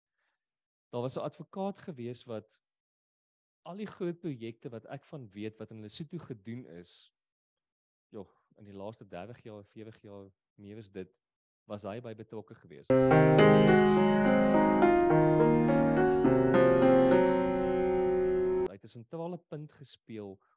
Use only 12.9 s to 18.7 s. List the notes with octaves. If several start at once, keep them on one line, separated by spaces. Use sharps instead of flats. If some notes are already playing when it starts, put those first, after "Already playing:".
Already playing: C3 C4
D#3
G#3
F#4
F#3
C4
D#4
F4
D#3
A#3
C#4
F#4
C3
F3
C4
F#3